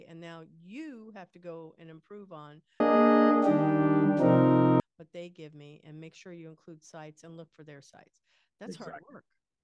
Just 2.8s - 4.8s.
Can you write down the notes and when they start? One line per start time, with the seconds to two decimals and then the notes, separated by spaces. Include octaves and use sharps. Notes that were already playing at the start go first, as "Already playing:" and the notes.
Already playing: A#3 D4 G#4 D#5
3.44 D#3 G3 D4 G4
4.19 C3 F3 C4 D#4 A#4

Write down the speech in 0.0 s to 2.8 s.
And now you have to go and improve on